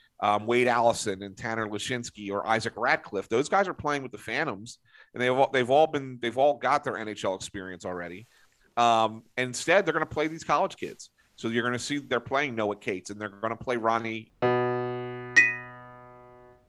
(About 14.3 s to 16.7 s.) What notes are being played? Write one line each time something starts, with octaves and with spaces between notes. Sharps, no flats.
B2
A#6 B6 D#7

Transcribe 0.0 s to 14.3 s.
um, Wade Allison and Tanner Laczynski or Isaac Ratcliffe, those guys are playing with the Phantoms, and they've all, they've all been they've all got their NHL experience already. Um, instead, they're going to play these college kids. So you're going to see they're playing Noah Cates, and they're going to play Ronnie